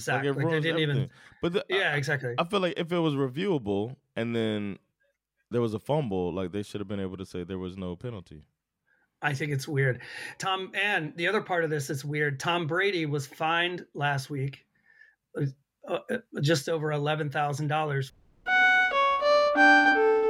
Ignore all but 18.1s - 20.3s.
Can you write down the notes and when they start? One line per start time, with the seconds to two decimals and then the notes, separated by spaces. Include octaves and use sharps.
18.48 F#5
18.93 C#5
19.22 D5
19.54 D4 G5
19.94 A4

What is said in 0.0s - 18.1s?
sack. Like Like, they didn't even. But the, Yeah, exactly. I feel like if it was reviewable and then there was a fumble, like they should have been able to say there was no penalty. I think it's weird. Tom, and the other part of this is weird. Tom Brady was fined last week uh, uh, just over $11,000